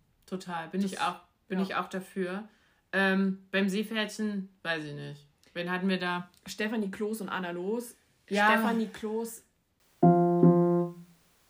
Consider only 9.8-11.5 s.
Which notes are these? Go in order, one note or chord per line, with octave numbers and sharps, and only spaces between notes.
F3 F5
F3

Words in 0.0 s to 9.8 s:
Total. Bin ich auch, bin ja. ich auch dafür. Ähm, beim Seepferdchen, weiß ich nicht. Wen hatten wir da? Stefanie Kloß und Anna Los. Ja. Stefanie Kloß